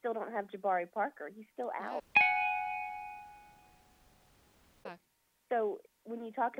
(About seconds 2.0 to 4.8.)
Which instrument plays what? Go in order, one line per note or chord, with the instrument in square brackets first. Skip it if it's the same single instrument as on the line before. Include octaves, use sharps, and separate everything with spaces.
[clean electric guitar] F#5 G#5